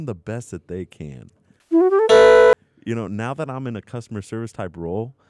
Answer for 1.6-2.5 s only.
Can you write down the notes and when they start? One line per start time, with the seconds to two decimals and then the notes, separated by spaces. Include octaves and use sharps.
1.72 E4
1.81 F#4
1.90 G4
1.99 A4
2.09 A3 B4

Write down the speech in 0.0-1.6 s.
the best that they can.